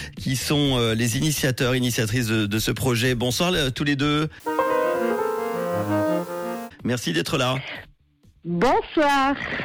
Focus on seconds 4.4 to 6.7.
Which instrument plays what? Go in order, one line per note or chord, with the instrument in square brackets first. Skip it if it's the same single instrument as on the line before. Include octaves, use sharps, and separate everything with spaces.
[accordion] D#4 [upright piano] A#4
[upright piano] C5
[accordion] D#4
[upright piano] B4
[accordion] F3
[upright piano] B4
[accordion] A#3
[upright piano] G#4
[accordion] A#3 [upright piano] A4
[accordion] A#3
F3
G#2
D#4
F3
F3
A#3